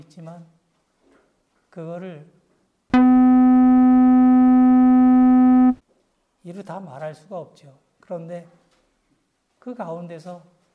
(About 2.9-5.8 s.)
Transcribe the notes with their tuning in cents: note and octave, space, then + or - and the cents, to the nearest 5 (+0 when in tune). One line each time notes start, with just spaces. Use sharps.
B3 +45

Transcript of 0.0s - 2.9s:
있지만 그거를